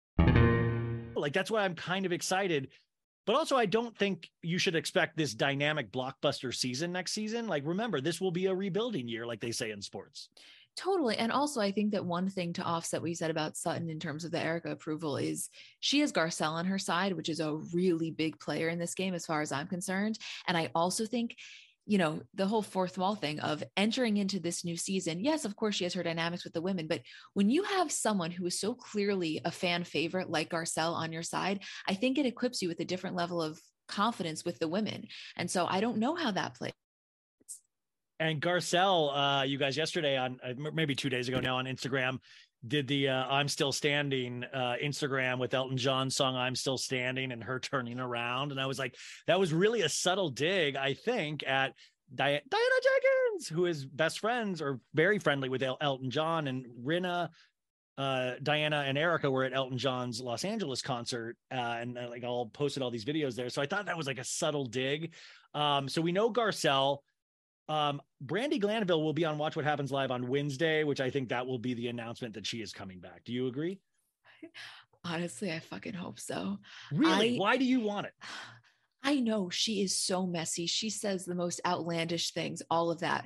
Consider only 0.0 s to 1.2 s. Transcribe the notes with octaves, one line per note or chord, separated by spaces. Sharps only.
E2
B2
A#2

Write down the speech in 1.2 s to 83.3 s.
Like that's why I'm kind of excited. But also, I don't think you should expect this dynamic blockbuster season next season. Like, remember, this will be a rebuilding year, like they say in sports. Totally. And also, I think that one thing to offset what you said about Sutton in terms of the Erika approval is she has Garcelle on her side, which is a really big player in this game, as far as I'm concerned. And I also think, you know, the whole fourth wall thing of entering into this new season. Yes, of course, she has her dynamics with the women, but when you have someone who is so clearly a fan favorite like Garcelle on your side, I think it equips you with a different level of confidence with the women. And so I don't know how that plays. And Garcelle, uh, you guys yesterday on uh, maybe two days ago now on Instagram did the uh, "I'm Still Standing" uh, Instagram with Elton John song "I'm Still Standing" and her turning around, and I was like, that was really a subtle dig, I think, at Di- Diana Jenkins, who is best friends or very friendly with El- Elton John, and Rinna. Uh, Diana and Erika were at Elton John's Los Angeles concert, uh, and uh, like all posted all these videos there. So I thought that was like a subtle dig. Um, so we know Garcelle. Um, Brandi Glanville will be on Watch What Happens Live on Wednesday, which I think that will be the announcement that she is coming back. Do you agree? Honestly, I fucking hope so. Really? I- Why do you want it? I know she is so messy. She says the most outlandish things, all of that.